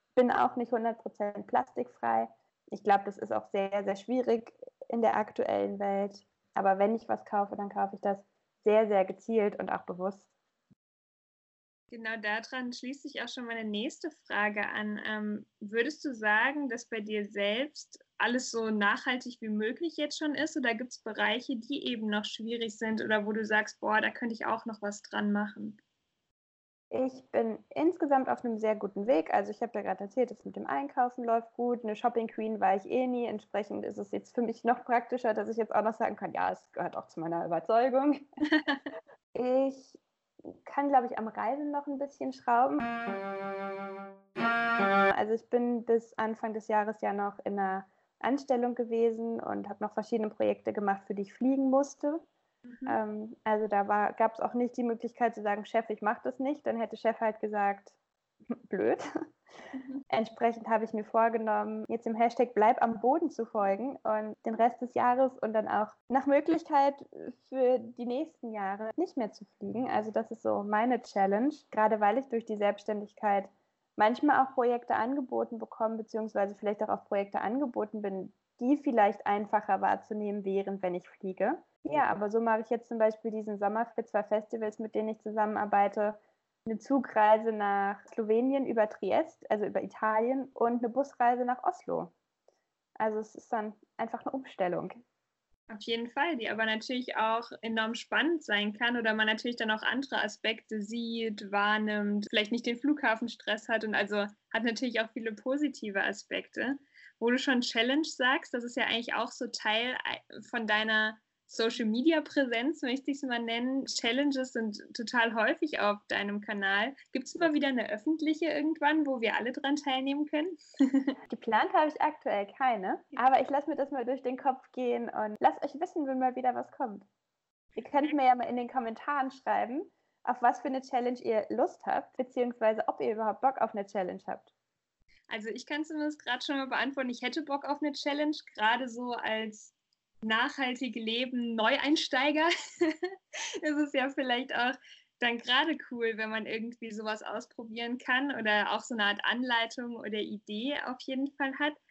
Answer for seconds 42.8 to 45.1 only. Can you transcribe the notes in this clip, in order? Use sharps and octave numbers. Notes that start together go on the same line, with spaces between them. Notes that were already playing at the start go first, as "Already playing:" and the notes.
Already playing: A#3
G3
A#3
G3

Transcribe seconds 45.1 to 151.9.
Also ich bin bis Anfang des Jahres ja noch in einer Anstellung gewesen und habe noch verschiedene Projekte gemacht, für die ich fliegen musste. Mhm. Ähm, also da gab es auch nicht die Möglichkeit zu sagen, Chef, ich mache das nicht. Dann hätte Chef halt gesagt, blöd. Mhm. Entsprechend habe ich mir vorgenommen, jetzt im Hashtag Bleib am Boden zu folgen und den Rest des Jahres und dann auch nach Möglichkeit für die nächsten Jahre nicht mehr zu fliegen. Also das ist so meine Challenge, gerade weil ich durch die Selbstständigkeit manchmal auch Projekte angeboten bekomme, beziehungsweise vielleicht auch auf Projekte angeboten bin, die vielleicht einfacher wahrzunehmen wären, wenn ich fliege. Ja, aber so mache ich jetzt zum Beispiel diesen Sommer für zwei Festivals, mit denen ich zusammenarbeite, eine Zugreise nach Slowenien über Triest, also über Italien, und eine Busreise nach Oslo. Also es ist dann einfach eine Umstellung. Auf jeden Fall, die aber natürlich auch enorm spannend sein kann oder man natürlich dann auch andere Aspekte sieht, wahrnimmt, vielleicht nicht den Flughafenstress hat und also hat natürlich auch viele positive Aspekte. Wo du schon Challenge sagst, das ist ja eigentlich auch so Teil äh, von deiner Social Media Präsenz, möchte ich es mal nennen. Challenges sind total häufig auf deinem Kanal. Gibt es mal wieder eine öffentliche irgendwann, wo wir alle dran teilnehmen können? Geplant habe ich aktuell keine, aber ich lasse mir das mal durch den Kopf gehen und lasst euch wissen, wenn mal wieder was kommt. Ihr könnt mir ja mal in den Kommentaren schreiben, auf was für eine Challenge ihr Lust habt, beziehungsweise ob ihr überhaupt Bock auf eine Challenge habt. Also ich kann zumindest gerade schon mal beantworten, ich hätte Bock auf eine Challenge, gerade so als nachhaltige Leben Neueinsteiger. es ist ja vielleicht auch dann gerade cool, wenn man irgendwie sowas ausprobieren kann oder auch so eine Art Anleitung oder Idee auf jeden Fall hat.